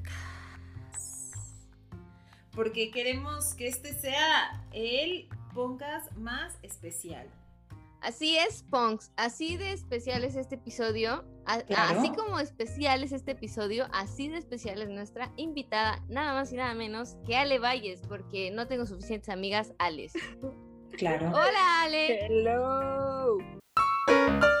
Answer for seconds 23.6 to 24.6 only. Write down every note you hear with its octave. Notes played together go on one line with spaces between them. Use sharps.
C#6 E6
C#4 A#4 B4 C#5
C#2
D5 F6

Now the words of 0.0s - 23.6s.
Porque queremos que este sea el podcast más especial. Así es, Punks. Así de especial es este episodio. A- Claro. Así como especial es este episodio, así de especial es nuestra invitada, nada más y nada menos que Ale Valles, porque no tengo suficientes amigas Ales. Claro. Hola, Ale. Hello.